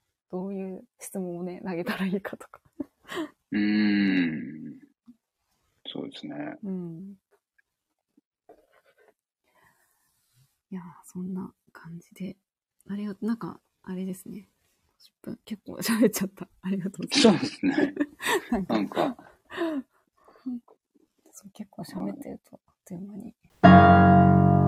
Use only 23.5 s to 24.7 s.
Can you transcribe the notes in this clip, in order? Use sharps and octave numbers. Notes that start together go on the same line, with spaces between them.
F#1 C#4 F5 G#6 A#6